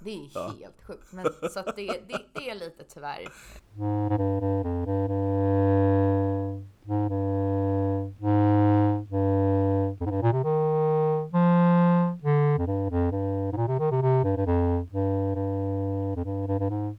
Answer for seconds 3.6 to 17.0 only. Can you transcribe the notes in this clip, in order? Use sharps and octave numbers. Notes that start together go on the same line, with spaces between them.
G#2
G#2
G2
G2
F2
G2
G2
G#2
G2
G#2
G2
F2
G#2
G2
A#2
C3
D#3
F3
D3
F2
G2
F2
G2
G#2
A#2
C3
D#3
C3
C3
G2
G2
F2
G2
G2
F2
G2
G2
G2
G#2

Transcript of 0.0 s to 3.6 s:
Det är helt sjukt. Men, så att det, det, det är lite tyvärr,